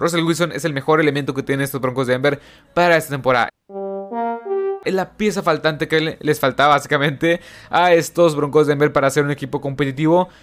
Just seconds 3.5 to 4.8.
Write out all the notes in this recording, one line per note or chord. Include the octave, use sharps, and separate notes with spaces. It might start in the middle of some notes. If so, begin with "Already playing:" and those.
G3
A#3
G4